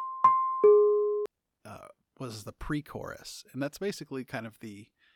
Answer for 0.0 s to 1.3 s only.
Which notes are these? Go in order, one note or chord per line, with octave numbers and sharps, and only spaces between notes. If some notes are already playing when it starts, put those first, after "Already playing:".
Already playing: C6
C6
G#4